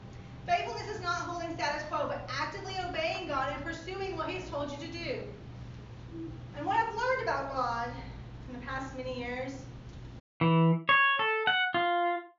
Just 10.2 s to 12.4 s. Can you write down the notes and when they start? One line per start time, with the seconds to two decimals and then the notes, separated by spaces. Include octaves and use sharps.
10.41 E3
10.89 C#5
11.19 A4
11.47 F#5
11.74 F4